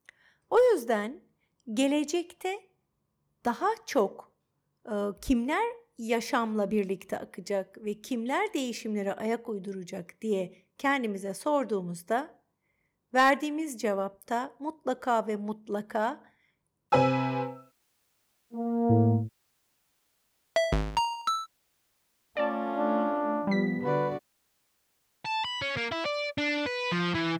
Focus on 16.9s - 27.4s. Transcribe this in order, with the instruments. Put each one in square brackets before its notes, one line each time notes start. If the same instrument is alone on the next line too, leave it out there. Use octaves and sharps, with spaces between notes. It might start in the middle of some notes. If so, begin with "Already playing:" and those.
[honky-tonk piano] C3 B4 C5 G#5 E6
[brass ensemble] A#3
[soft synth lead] A2
[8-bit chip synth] E5
G#1
A#5
E6
[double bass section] A3 [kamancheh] C#4 F4 [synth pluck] D5 A5
[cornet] D4
[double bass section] F3 B3 [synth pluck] G3 B6
[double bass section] D3 [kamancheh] F#4 D5 [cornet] B4
[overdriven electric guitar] A5
B5
C#4
A#3
E4
D5
D4
B4
F3
E3